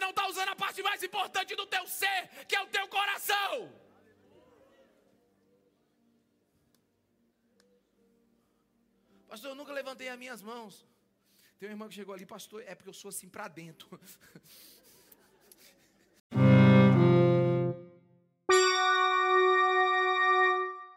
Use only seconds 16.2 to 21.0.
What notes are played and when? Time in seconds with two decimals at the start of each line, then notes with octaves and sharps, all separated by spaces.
16.36 G#2 C3 G3
16.97 F3
18.49 F#4 D6 A#6